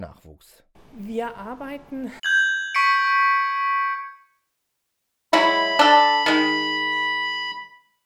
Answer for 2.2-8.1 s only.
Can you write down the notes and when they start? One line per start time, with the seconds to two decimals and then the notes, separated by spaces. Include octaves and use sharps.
2.23 G6 G#6 F#7
2.75 C#6 B6 C#7 D7
5.33 F#3 G#3 E4 B5
5.79 D4 A4
6.26 D#3 G#3